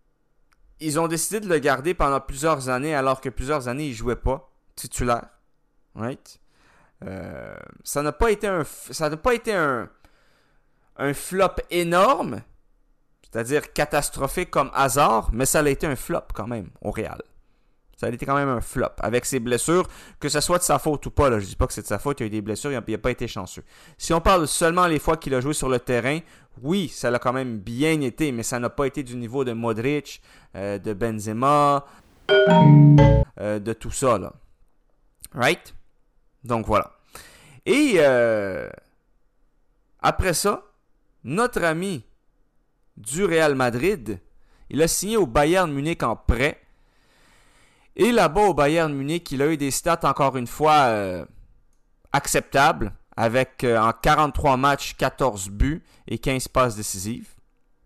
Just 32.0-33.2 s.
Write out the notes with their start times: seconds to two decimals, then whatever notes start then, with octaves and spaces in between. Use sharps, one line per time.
32.29 G4 G#4 D#5
32.46 F3 A3 A#5
32.61 D3
32.98 A#1 A4 C#5 A5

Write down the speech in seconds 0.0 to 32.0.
Ils ont décidé de le garder pendant plusieurs années alors que plusieurs années il jouait pas titulaire. Right? Euh, ça n'a pas été un ça n'a pas été un un flop énorme, c'est-à-dire catastrophique comme hasard, mais ça a été un flop quand même au Real. Ça a été quand même un flop avec ses blessures, que ce soit de sa faute ou pas. Là, je dis pas que c'est de sa faute, il y a eu des blessures, il n'a pas été chanceux. Si on parle seulement les fois qu'il a joué sur le terrain, oui, ça l'a quand même bien été, mais ça n'a pas été du niveau de Modric, euh, de Benzema,